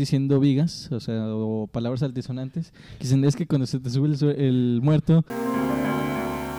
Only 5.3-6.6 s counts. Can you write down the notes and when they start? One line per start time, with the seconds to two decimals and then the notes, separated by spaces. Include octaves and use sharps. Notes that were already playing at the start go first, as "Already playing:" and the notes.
Already playing: C3 A#3
5.46 C4
5.54 D2
5.70 D4
5.84 D2 D4
5.93 C4
6.15 D2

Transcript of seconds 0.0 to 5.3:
diciendo vigas, o sea, o palabras altisonantes, dicen es que cuando se te sube el, el muerto,